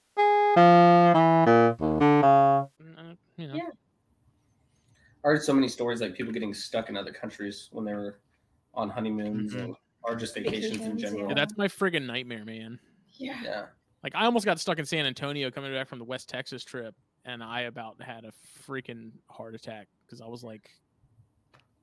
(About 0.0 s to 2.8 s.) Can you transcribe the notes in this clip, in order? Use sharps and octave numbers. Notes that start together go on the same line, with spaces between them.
G#4
F3
E3
A#2
D#2
D3
C#3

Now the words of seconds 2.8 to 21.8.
uh, you know, Yeah. I heard so many stories like people getting stuck in other countries when they were on honeymoons Mhm. and or just vacations, in general. Yeah, yeah. that's my friggin' nightmare, man. Yeah. yeah. Like I almost got stuck in San Antonio coming back from the West Texas trip, and I about had a freaking heart attack because I was like,